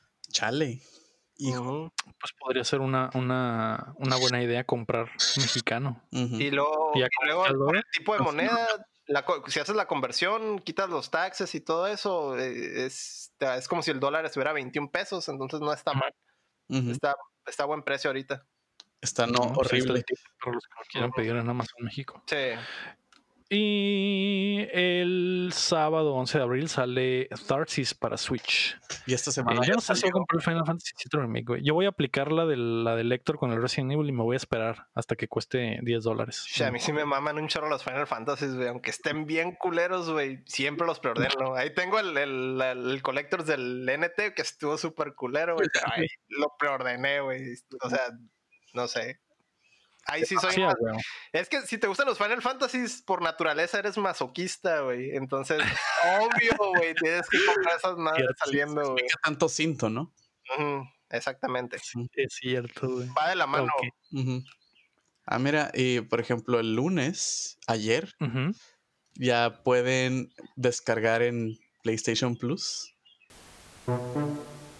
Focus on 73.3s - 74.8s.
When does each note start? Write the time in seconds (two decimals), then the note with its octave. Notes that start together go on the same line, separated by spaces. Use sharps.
73.88 B2
74.15 D3